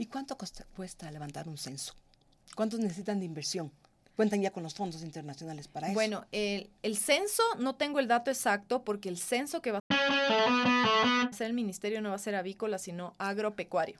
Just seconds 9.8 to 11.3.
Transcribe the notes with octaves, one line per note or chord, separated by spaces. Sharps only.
C#4
C#4
A3
B3
B3
A3
B3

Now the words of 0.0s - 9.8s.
¿Y cuánto cuesta levantar un censo? ¿Cuántos necesitan de inversión? cuentan ya con los fondos internacionales para eso. Bueno, el, el, censo, no tengo el dato exacto porque el censo que va a